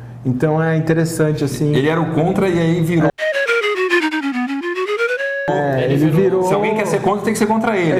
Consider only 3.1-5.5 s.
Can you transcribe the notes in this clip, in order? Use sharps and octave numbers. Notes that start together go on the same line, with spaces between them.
D#5
C#5
A#4
G#4
F#4
F4
D#4
D#4
C#4
B3
C#4
F4
F#4
G#4
A#4
B4
C#5